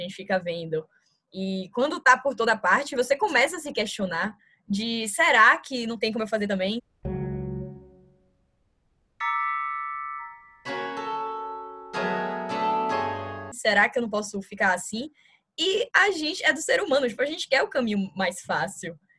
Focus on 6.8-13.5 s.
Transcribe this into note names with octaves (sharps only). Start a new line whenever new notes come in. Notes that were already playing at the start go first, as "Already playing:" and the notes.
C#2 F#3
A#5 D6 E6 A6 B6 C#7
A#3 C#4 F#4 C#5 B5
A4
F#3 G#3 A3 B3 G#4 A#4
A3 B3 D4 A4
G2 G#4 C#5 D#5 C6